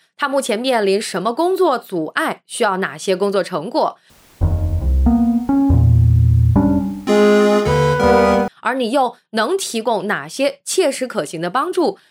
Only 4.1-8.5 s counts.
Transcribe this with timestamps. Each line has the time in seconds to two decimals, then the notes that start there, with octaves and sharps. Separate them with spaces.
4.41 F1 D#2
4.81 C2
5.06 A#3 B3
5.49 C#4
5.70 E2 A#2
6.55 F1 G3 C#4 D4
7.07 G#3 C4 F4 G#4
7.65 D#2 D3 A4 B4
8.00 D#2 G3 A#3 B3 A#4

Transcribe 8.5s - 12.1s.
而你又能提供哪些切实可行的帮助？